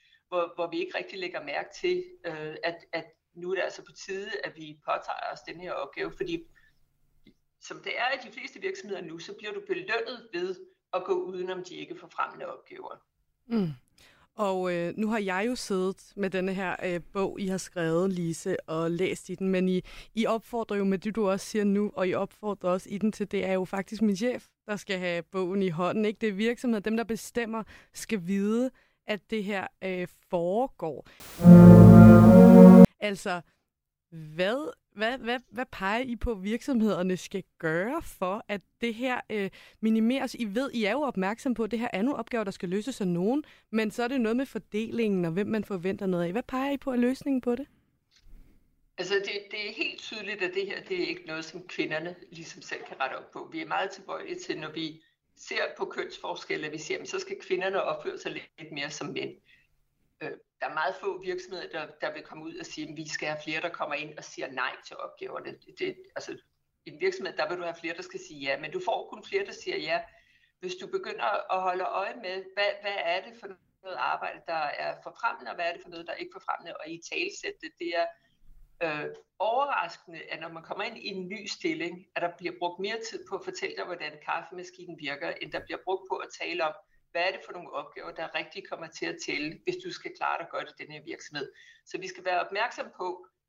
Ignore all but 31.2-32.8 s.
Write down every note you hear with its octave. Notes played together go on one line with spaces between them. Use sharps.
A1 A2 F3 A3
F3 A3
F#3 A#3